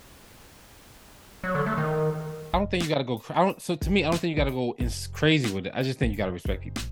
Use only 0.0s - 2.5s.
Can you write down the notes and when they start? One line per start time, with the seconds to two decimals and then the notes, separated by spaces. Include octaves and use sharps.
1.44 F#3
1.55 D3
1.66 A3
1.78 D#3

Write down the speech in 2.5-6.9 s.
I don't think you gotta go. cra- I don't. So to me, I don't think you gotta go in crazy with it. I just think you gotta respect people.